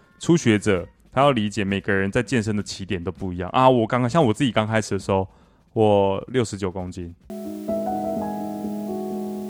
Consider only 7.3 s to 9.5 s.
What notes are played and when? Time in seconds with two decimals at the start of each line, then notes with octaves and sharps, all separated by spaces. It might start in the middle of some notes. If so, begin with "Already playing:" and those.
Already playing: G#3 F#4 E5
7.45 D#4
7.68 G#3 E5
7.86 F#5
7.92 D#4
8.04 E5
8.16 G#3
8.22 G#5
8.40 D#4
8.64 G#3
8.88 F#4
9.11 G#3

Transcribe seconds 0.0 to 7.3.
初学者他要理解每个人在健身的起点都不一样啊。我刚刚像我自己刚开始的时候，我六十九公斤，